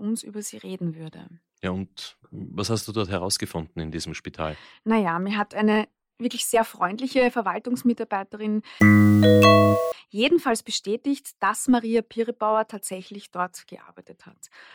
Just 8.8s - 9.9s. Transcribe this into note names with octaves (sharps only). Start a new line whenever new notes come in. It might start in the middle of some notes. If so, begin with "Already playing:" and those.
G#2 B6
B4 D#5
E5 C#6 E7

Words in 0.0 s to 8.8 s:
uns über sie reden würde. Ja, und was hast du dort herausgefunden in diesem Spital? Naja, mir hat eine wirklich sehr freundliche Verwaltungsmitarbeiterin